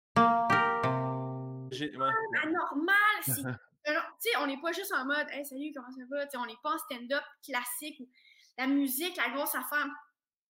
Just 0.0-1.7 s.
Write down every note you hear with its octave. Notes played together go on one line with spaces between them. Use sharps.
A#3
G4 A#4
C3